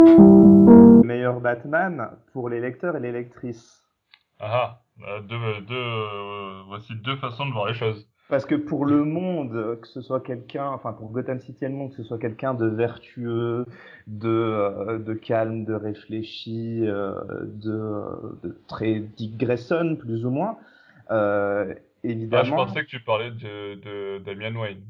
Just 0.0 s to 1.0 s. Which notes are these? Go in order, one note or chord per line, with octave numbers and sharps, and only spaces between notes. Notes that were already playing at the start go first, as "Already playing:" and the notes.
Already playing: E4
G3
G3
A#3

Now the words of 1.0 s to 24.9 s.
meilleur Batman pour les lecteurs et les lectrices? Ah, ah deux, deux, euh, voici deux façons de voir les choses. Parce que pour le monde, que ce soit quelqu'un, enfin pour Gotham City et le monde, que ce soit quelqu'un de vertueux, de, euh, de calme, de réfléchi, euh, de, de, très Dick Grayson plus ou moins, euh, évidemment. Ah, je pensais que tu parlais de, de Damian Wayne,